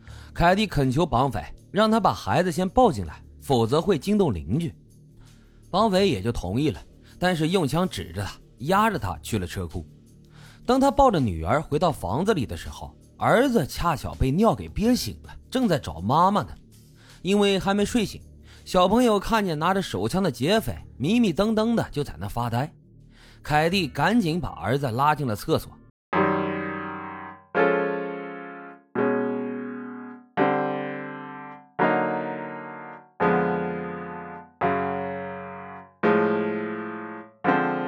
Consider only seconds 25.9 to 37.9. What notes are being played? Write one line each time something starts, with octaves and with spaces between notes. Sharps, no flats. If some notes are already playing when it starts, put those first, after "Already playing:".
F#2 D#3 G3
F3 G#3 C#4 F4 A4
B2 G#3 C#4
D3 G3 C4
D3 F#3 A#3 D#4
F2 D3 F3 G#3 B3
F#2 C#3 F#3
A2 F3 G#3
D3 F3 G#3 C4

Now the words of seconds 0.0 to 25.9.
凯蒂恳求绑匪让他把孩子先抱进来，否则会惊动邻居。绑匪也就同意了，但是用枪指着他，压着他去了车库。当他抱着女儿回到房子里的时候，儿子恰巧被尿给憋醒了，正在找妈妈呢，因为还没睡醒。小朋友看见拿着手枪的劫匪，迷迷瞪瞪的就在那发呆。凯蒂赶紧把儿子拉进了厕所，